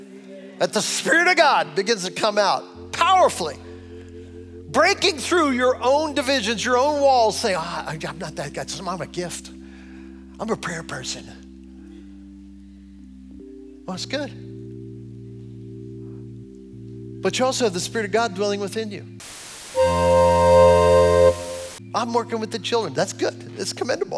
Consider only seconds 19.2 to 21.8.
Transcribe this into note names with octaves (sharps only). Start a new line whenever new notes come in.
F2 C5 A#5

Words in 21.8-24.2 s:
I'm working with the children. That's good. It's commendable.